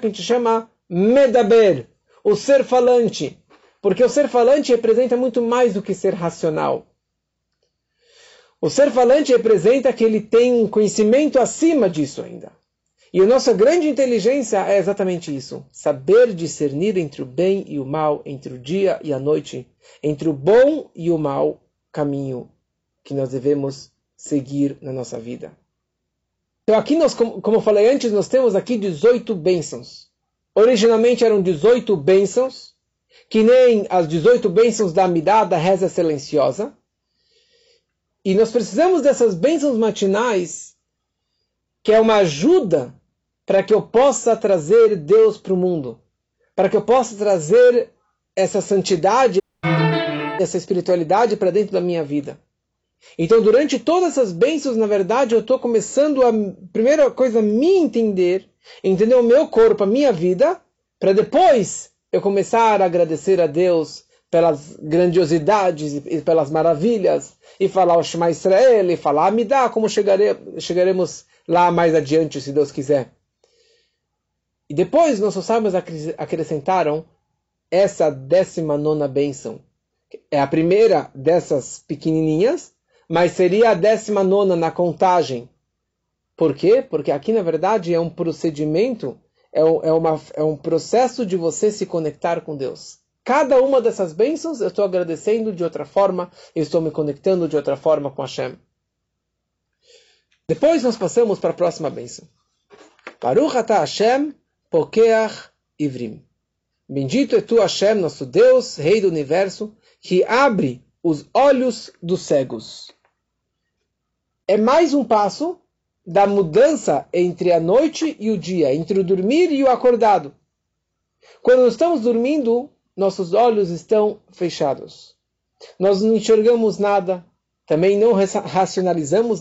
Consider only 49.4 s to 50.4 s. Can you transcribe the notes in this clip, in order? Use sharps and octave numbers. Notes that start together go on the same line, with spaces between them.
D#3
A4
E4
D3
A4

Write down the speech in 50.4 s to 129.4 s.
essa espiritualidade para dentro da minha vida. Então, durante todas essas bênçãos, na verdade, eu estou começando a, primeira coisa, me entender, entender o meu corpo, a minha vida, para depois eu começar a agradecer a Deus pelas grandiosidades e pelas maravilhas, e falar o Shema Israel, e falar Amidá, como chegare, chegaremos lá mais adiante, se Deus quiser. E depois nossos sábios acrescentaram essa décima nona bênção. É a primeira dessas pequenininhas, mas seria a décima nona na contagem. Por quê? Porque aqui, na verdade, é um procedimento, é, é, uma, é um processo de você se conectar com Deus. Cada uma dessas bênçãos eu estou agradecendo de outra forma, eu estou me conectando de outra forma com Hashem. Depois nós passamos para a próxima bênção. Baruch atah Hashem pokeach ivrim. Bendito é tu, Hashem, nosso Deus, Rei do Universo, que abre os olhos dos cegos. É mais um passo da mudança entre a noite e o dia, entre o dormir e o acordado. Quando estamos dormindo, nossos olhos estão fechados. Nós não enxergamos nada, também não racionalizamos